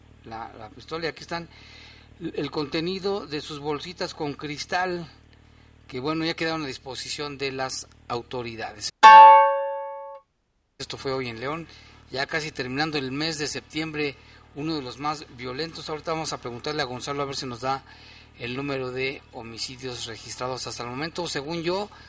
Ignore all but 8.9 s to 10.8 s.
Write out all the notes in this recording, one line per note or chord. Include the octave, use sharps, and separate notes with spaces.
C#5 A5 G6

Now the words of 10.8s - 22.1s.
Esto fue hoy en León, ya casi terminando el mes de septiembre, uno de los más violentos. Ahorita vamos a preguntarle a Gonzalo a ver si nos da el número de homicidios registrados hasta el momento. Según yo,